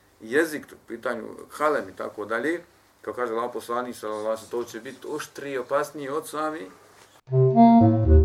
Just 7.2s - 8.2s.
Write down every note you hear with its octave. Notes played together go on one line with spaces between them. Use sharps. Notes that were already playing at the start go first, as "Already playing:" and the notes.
C3
A#3
A2
D#2